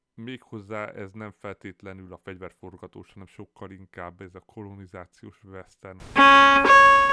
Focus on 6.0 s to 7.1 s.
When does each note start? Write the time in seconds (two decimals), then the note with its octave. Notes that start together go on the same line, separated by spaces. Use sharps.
6.16 C#4
6.66 C#5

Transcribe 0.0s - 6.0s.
Méghozzá ez nem feltétlenül a fegyverforgatós, hanem sokkal inkább ez a kolonizációs western.